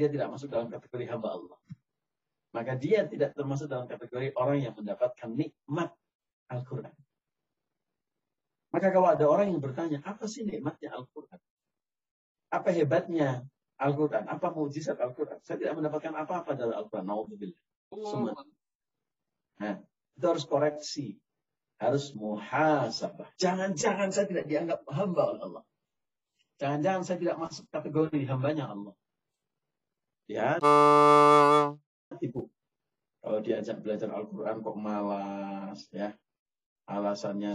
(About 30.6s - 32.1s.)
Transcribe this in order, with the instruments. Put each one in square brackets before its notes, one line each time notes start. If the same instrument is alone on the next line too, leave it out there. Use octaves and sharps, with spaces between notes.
[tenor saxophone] D3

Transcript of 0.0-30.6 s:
tidak masuk dalam kategori hamba Allah maka dia tidak termasuk dalam kategori orang yang mendapatkan nikmat Al-Quran. Maka kalau ada orang yang bertanya, apa sih nikmatnya Al-Quran? Apa hebatnya Al-Quran? Apa mujizat Al-Quran? Saya tidak mendapatkan apa-apa dari Al-Quran. Naudzubillah. Semua. Nah, itu harus koreksi. Harus muhasabah. Jangan-jangan saya tidak dianggap hamba oleh Allah. Jangan-jangan saya tidak masuk kategori hambanya Allah. Ya,